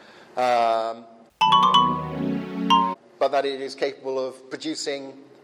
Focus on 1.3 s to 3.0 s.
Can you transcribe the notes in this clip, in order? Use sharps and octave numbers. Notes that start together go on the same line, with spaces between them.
D#2 D#3 F#3 B3 A5 B5
B5 C#6
C6 D6
B5 C#6
F#3 A3 C#4
A#5 C6